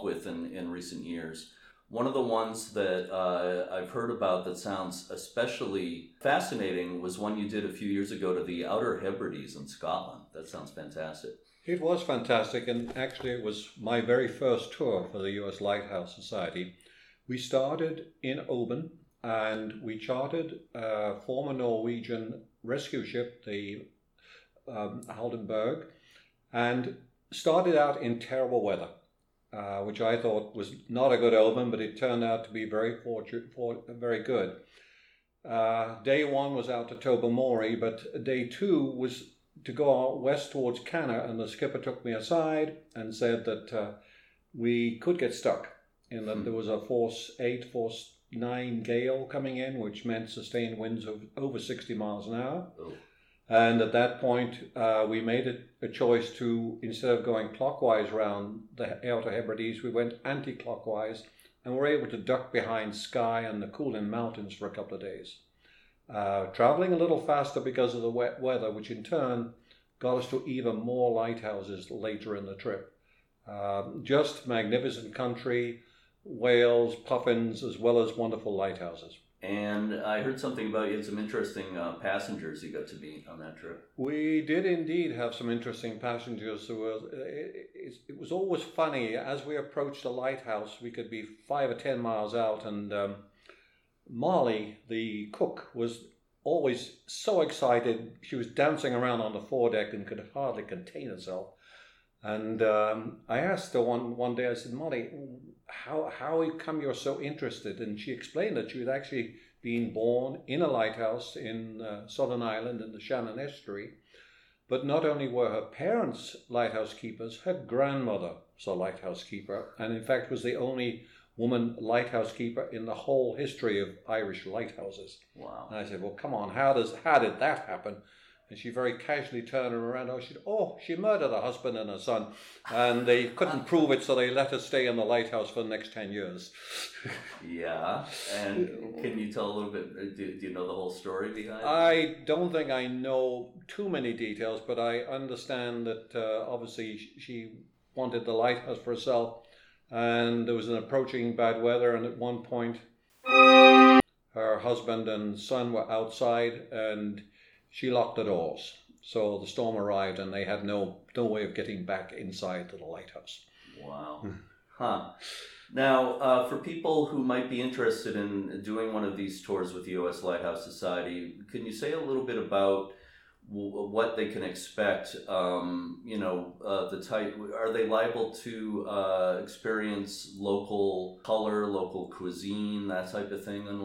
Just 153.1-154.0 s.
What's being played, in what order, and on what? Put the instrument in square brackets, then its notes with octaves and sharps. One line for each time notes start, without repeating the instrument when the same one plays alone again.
[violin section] C4 G4 D#6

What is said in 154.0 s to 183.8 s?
her husband and son were outside, and she locked the doors so the storm arrived, and they had no no way of getting back inside to the lighthouse. Wow. huh. Now, uh, for people who might be interested in doing one of these tours with the U.S. Lighthouse Society, can you say a little bit about what they can expect? Um, you know, uh, the type. Are they liable to uh, experience local color, local cuisine, that type of thing on